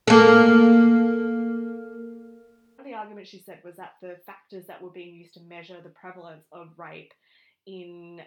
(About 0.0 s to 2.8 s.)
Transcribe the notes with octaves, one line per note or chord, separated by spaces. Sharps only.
A#3 A4